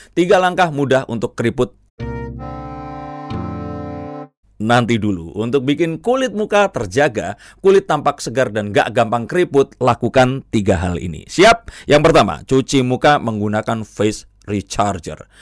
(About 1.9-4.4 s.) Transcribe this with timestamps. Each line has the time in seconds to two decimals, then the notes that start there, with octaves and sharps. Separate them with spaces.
2.00 C2 A#2 A#4
2.39 D3 C4
3.30 F2 A2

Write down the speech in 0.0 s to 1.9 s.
Tiga langkah mudah untuk keriput